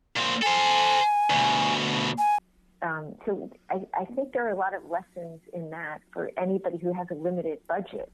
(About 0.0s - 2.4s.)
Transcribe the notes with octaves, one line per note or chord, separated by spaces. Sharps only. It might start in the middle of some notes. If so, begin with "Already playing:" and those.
A#2 C4
A4 C5 G#5
D2 B2
G#5